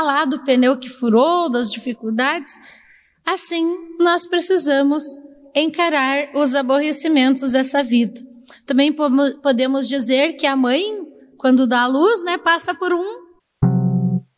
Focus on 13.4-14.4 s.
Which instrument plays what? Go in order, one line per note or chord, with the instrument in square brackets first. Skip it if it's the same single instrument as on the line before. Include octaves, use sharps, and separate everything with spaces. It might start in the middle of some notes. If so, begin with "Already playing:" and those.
[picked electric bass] C3 F3 F#3